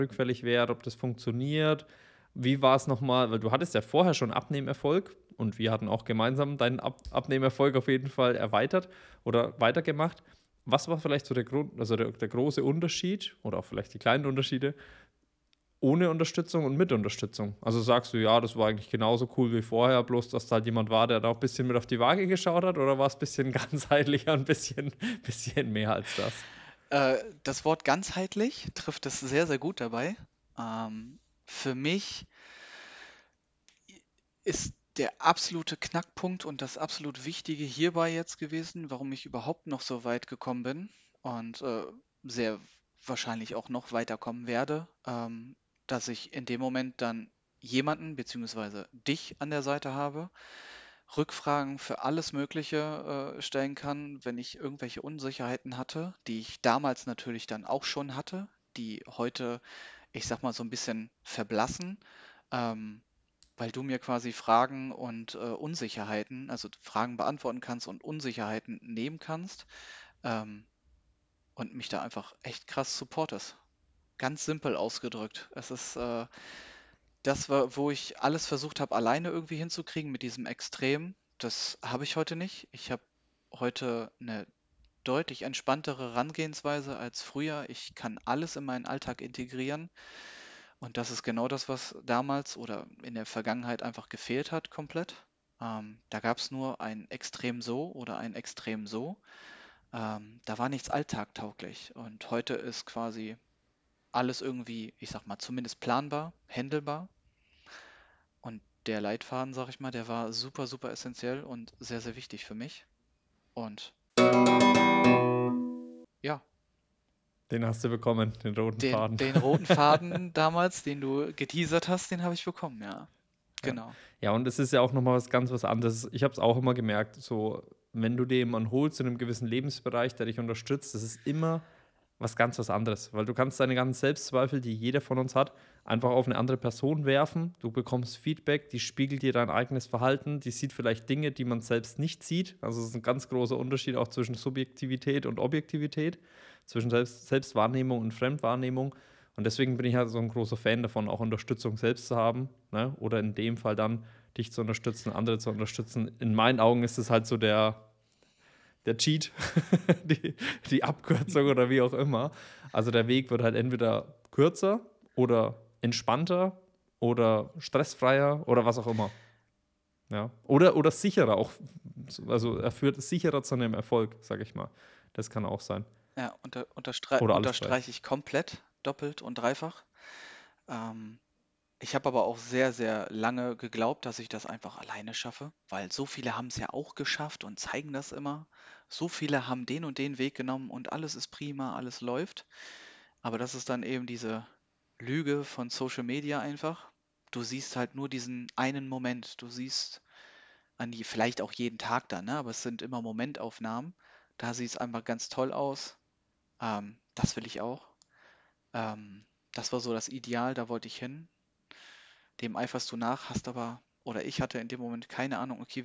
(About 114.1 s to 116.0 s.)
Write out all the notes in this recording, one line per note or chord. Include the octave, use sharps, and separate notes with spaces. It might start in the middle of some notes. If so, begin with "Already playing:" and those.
B2 F#3
G3
E2 G3
G3
E2 G3
B2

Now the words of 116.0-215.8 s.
ja, Den hast du bekommen, den roten den, Faden. den roten Faden damals, den du geteasert hast, den habe ich bekommen, ja. Genau. Ja, und es ist ja auch nochmal was ganz was anderes. Ich habe es auch immer gemerkt, so, wenn du dir jemanden holst in einem gewissen Lebensbereich, der dich unterstützt, das ist immer was ganz was anderes. Weil du kannst deine ganzen Selbstzweifel, die jeder von uns hat, einfach auf eine andere Person werfen. Du bekommst Feedback, die spiegelt dir dein eigenes Verhalten, die sieht vielleicht Dinge, die man selbst nicht sieht. Also es ist ein ganz großer Unterschied auch zwischen Subjektivität und Objektivität, zwischen Selbst Selbstwahrnehmung und Fremdwahrnehmung. Und deswegen bin ich halt so ein großer Fan davon, auch Unterstützung selbst zu haben. Ne? Oder in dem Fall dann dich zu unterstützen, andere zu unterstützen. In meinen Augen ist es halt so der, der Cheat, die, die Abkürzung oder wie auch immer. Also der Weg wird halt entweder kürzer oder entspannter oder stressfreier oder was auch immer. Ja. Oder, oder sicherer auch. Also er führt sicherer zu einem Erfolg, sage ich mal. Das kann auch sein. Ja, unter, unterstre Oder alles drei. unterstreiche ich komplett, doppelt und dreifach. Ähm, ich habe aber auch sehr, sehr lange geglaubt, dass ich das einfach alleine schaffe, weil so viele haben es ja auch geschafft und zeigen das immer. So viele haben den und den Weg genommen und alles ist prima, alles läuft. Aber das ist dann eben diese Lüge von Social Media einfach. Du siehst halt nur diesen einen Moment. Du siehst an die, vielleicht auch jeden Tag dann, ne? aber es sind immer Momentaufnahmen. Da sieht es einfach ganz toll aus. Ähm, das will ich auch. Ähm, das war so das Ideal, da wollte ich hin. Dem eiferst du nach, hast aber, oder ich hatte in dem Moment keine Ahnung, okay,